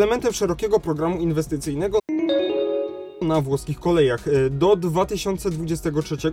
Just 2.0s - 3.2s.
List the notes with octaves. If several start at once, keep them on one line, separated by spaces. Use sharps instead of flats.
D#4
E4
C#5
F#4
G#4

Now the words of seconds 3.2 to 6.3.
na włoskich kolejach. E, do 2023